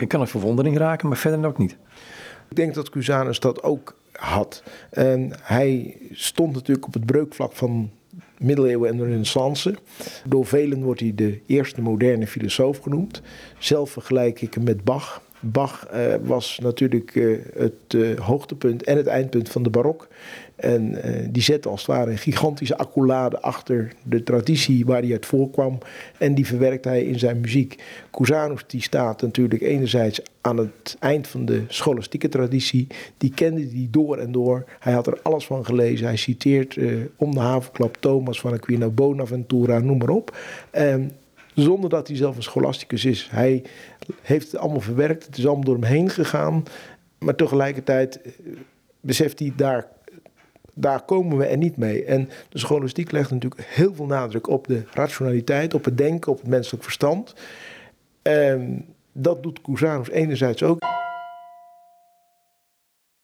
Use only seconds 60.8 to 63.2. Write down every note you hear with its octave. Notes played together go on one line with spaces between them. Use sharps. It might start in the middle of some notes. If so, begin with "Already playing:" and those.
F5 B5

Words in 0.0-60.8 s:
Ik kan een verwondering raken, maar verder ook niet. Ik denk dat Cusanus dat ook had. En hij stond natuurlijk op het breukvlak van middeleeuwen en de renaissance. Door velen wordt hij de eerste moderne filosoof genoemd. Zelf vergelijk ik hem met Bach. Bach uh, was natuurlijk uh, het uh, hoogtepunt en het eindpunt van de barok. En die zette als het ware een gigantische accolade achter de traditie waar hij uit voorkwam. En die verwerkte hij in zijn muziek. Cusanus die staat natuurlijk enerzijds aan het eind van de scholastieke traditie. Die kende die door en door. Hij had er alles van gelezen. Hij citeert om de havenklap Thomas van Aquino, Bonaventura, noem maar op. Zonder dat hij zelf een scholasticus is. Hij heeft het allemaal verwerkt. Het is allemaal door hem heen gegaan. Maar tegelijkertijd eh, beseft hij, daar, daar komen we er niet mee. En de scholastiek legt natuurlijk heel veel nadruk op de rationaliteit, op het denken, op het menselijk verstand. En dat doet Cusanus enerzijds ook.